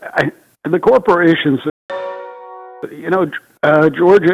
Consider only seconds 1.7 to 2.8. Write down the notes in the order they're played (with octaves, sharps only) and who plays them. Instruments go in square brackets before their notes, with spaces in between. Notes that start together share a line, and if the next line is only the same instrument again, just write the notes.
[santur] F#4 A#4 B4 [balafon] C#5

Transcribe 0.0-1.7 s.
I, the corporations,